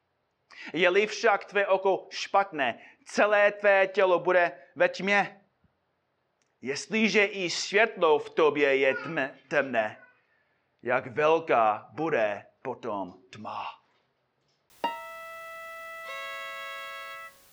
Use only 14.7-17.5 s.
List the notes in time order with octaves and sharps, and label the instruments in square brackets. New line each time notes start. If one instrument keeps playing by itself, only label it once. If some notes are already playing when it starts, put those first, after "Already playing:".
[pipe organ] E5 [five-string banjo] A#5
[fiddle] C#5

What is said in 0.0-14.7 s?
Je-li však tvé oko špatné, celé tvé tělo bude ve tmě. Jestliže i světlo v tobě je tme, temné, jak velká bude potom tma.